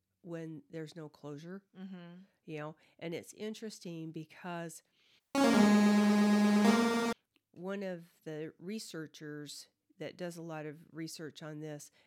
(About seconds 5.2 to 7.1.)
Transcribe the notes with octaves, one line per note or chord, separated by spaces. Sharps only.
C#4
A#3
G#3
A#3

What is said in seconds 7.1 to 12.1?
one of the researchers that does a lot of research on this